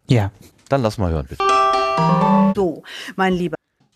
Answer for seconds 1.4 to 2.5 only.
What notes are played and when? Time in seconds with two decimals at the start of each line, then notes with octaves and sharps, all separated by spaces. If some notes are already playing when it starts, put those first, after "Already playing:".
Already playing: G4
1.49 E5
1.73 G4
1.97 E3 B5
2.09 F#3
2.21 G3 A4
2.33 G3